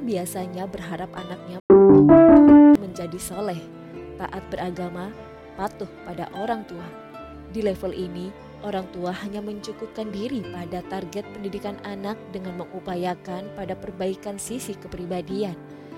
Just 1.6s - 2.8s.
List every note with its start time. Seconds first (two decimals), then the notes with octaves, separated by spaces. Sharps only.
1.70 G3
1.89 D3
2.09 E4
2.28 D4
2.48 D4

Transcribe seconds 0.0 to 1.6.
biasanya berharap anaknya